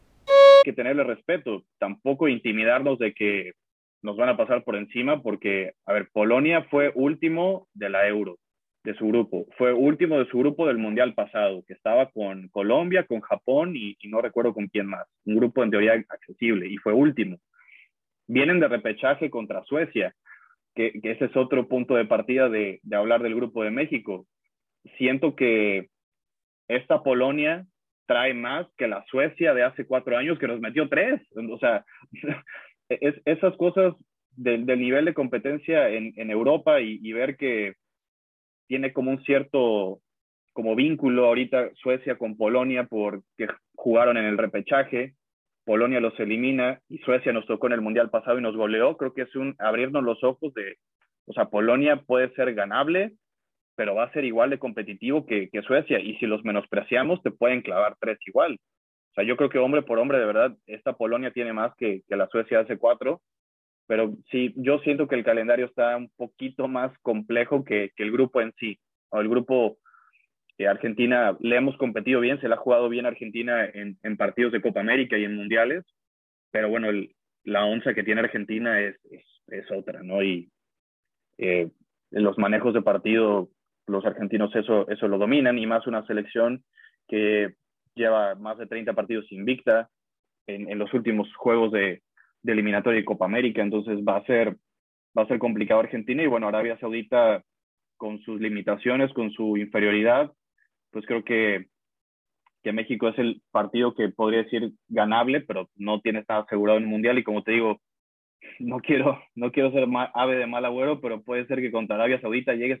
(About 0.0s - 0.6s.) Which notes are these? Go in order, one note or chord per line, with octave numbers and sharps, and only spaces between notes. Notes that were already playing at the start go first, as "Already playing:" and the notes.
C#5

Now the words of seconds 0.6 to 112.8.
que tenerle respeto, tampoco intimidarnos de que nos van a pasar por encima, porque, a ver, Polonia fue último de la Euro, de su grupo, fue último de su grupo del Mundial pasado, que estaba con Colombia, con Japón y, no recuerdo con quién más, un grupo en teoría accesible, y fue último. Vienen de repechaje contra Suecia, que, ese es otro punto de partida de, de hablar del grupo de México. Siento que esta Polonia trae más que la Suecia de hace cuatro años que nos metió tres. O sea, es, esas cosas del, nivel de competencia en, en Europa y, y, ver que tiene como un cierto como vínculo ahorita Suecia con Polonia porque jugaron en el repechaje, Polonia los elimina y Suecia nos tocó en el Mundial pasado y nos goleó, creo que es un abrirnos los ojos de, o sea, Polonia puede ser ganable, pero va a ser igual de competitivo que, que Suecia y si los menospreciamos te pueden clavar tres igual. O sea, yo creo que hombre por hombre, de verdad, esta Polonia tiene más que, que la Suecia hace cuatro, pero sí, yo siento que el calendario está un poquito más complejo que, que el grupo en sí. O el grupo que Argentina le hemos competido bien, se le ha jugado bien Argentina en, en partidos de Copa América y en mundiales, pero bueno, la onza que tiene Argentina es, es, es otra, ¿no? Y eh, los manejos de partido, los argentinos eso, eso lo dominan y más una selección que lleva más de 30 partidos invicta en, en los últimos juegos de, eliminatoria y Copa América, entonces va a ser va a ser complicado Argentina y bueno, Arabia Saudita con sus limitaciones, con su inferioridad, pues creo que, que México es el partido que podría decir ganable, pero no tiene nada asegurado en el Mundial y como te digo, no quiero, no quiero ser ave de mal agüero, pero puede ser que contra Arabia Saudita llegues